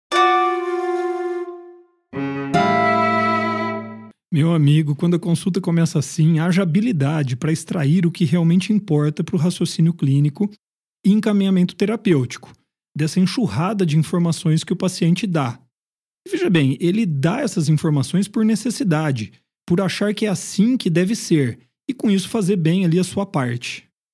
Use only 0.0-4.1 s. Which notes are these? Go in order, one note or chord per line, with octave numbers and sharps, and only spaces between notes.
F4 F#4 D5
C#3
A2 G3 E4 E5 F5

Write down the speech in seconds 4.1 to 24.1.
meu amigo, quando a consulta começa assim, haja habilidade para extrair o que realmente importa para o raciocínio clínico e encaminhamento terapêutico, dessa enxurrada de informações que o paciente dá. veja bem, ele dá essas informações por necessidade, por achar que é assim que deve ser, e com isso fazer bem ali a sua parte.